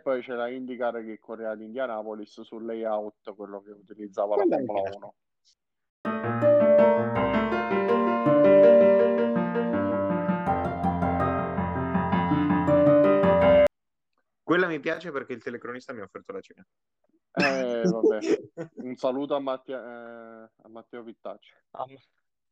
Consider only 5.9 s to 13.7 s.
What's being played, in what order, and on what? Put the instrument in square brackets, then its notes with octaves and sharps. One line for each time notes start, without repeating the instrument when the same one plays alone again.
[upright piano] A3 [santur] D#5
[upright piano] A#2
[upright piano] D4 [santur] D5
[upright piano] A3
[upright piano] A3 [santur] A#4
[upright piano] A#2
[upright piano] C2 [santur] C5
[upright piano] A3
[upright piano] F4 [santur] C5
[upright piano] G3
[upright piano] A#3 [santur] C5
[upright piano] F4
[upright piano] D3 [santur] D5
[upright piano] G3
A#3
G3
A#3
A#3
F3
A#3
G2
G2
F3
F3
[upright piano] F1 [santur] G5
[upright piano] F1 [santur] F5
[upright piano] F2 [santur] G5
[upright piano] F1 [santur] F5
[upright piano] C3 [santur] D#5
[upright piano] F1
F2
C3
F2
F2
D3
F2
[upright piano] D3 [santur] D5
[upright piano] D3 [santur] D#5
[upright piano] G3 [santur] D#5
[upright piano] F2 [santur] D5
[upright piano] C2 [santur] F5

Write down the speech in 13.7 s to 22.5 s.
Quella mi piace perché il telecronista mi ha offerto la cena. Eh, vabbè. Un saluto a, Mattia- eh, a Matteo Pittacci. Ah,